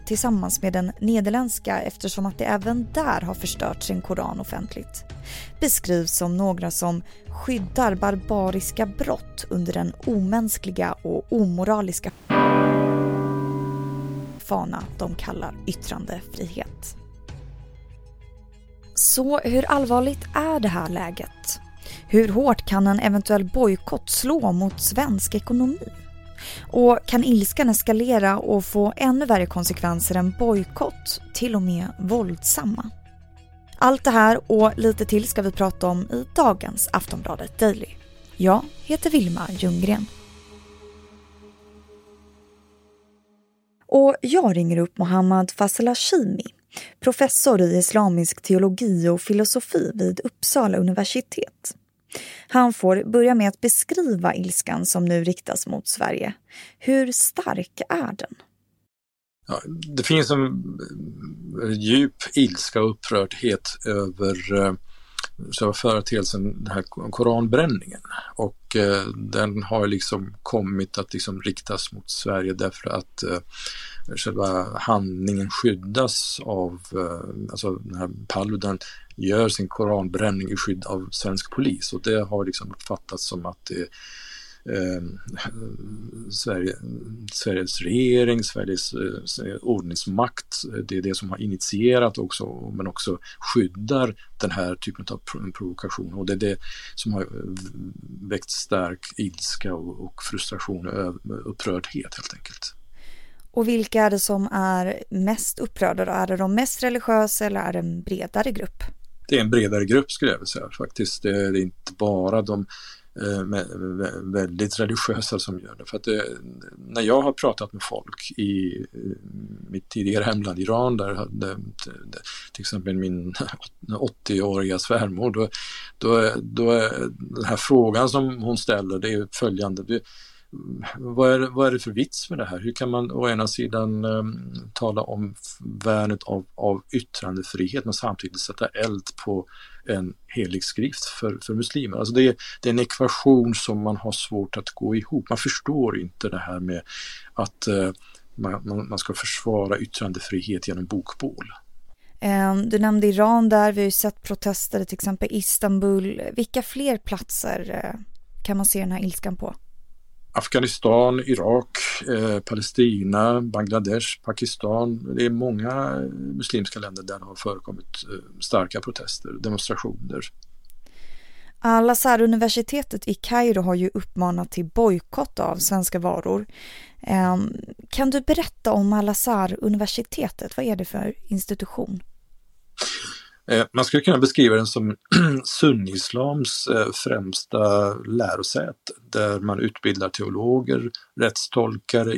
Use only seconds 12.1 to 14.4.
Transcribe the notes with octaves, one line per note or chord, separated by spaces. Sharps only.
C#3 G#3 B3 D4 G4 B4